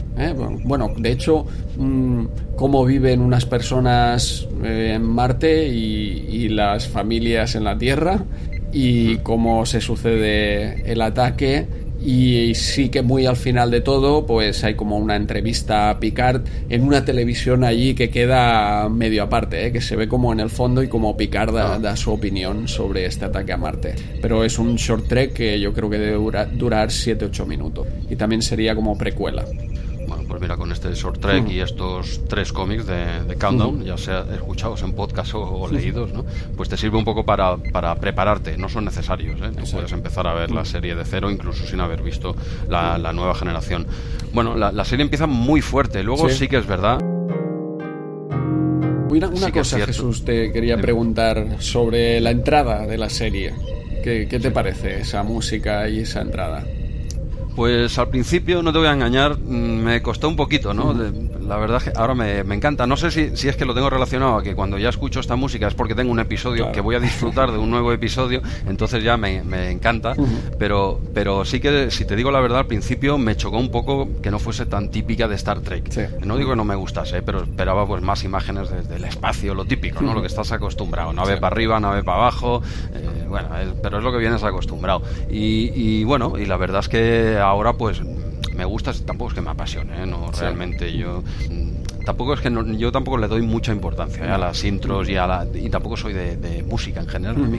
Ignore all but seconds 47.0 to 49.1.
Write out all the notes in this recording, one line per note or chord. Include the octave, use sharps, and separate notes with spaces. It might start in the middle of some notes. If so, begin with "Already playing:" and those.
Already playing: F3 G#3 C#4 G4 C5
D#3 G3 C#4 F4 A#4
G#3 C4 G4
F2 C3 D#3 A#3 D#4
A#2 G#3 C4 F4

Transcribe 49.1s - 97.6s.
Una, cosa, Jesús, te quería preguntar sobre la entrada de la serie. ¿Qué, qué te parece esa música y esa entrada? Pues al principio, no te voy a engañar, mm, me costó un poquito, ¿no? la verdad es que ahora me, encanta. No sé si, si, es que lo tengo relacionado a que cuando ya escucho esta música es porque tengo un episodio que voy a disfrutar de un nuevo episodio, entonces ya me, encanta. pero, pero sí que, si te digo la verdad, al principio me chocó un poco que no fuese tan típica de Star Trek. No digo que no me gustase, pero esperaba pues más imágenes desde el espacio, lo típico, ¿no? Lo que estás acostumbrado. Nave para arriba, nave para abajo. Eh, bueno, pero es lo que vienes acostumbrado. Y, y bueno, y la verdad es que ahora pues me gusta, tampoco es que me apasione, ¿eh? no realmente yo tampoco es que yo tampoco le doy mucha importancia ¿eh? a las intros y a la y tampoco soy de, música en general, a mí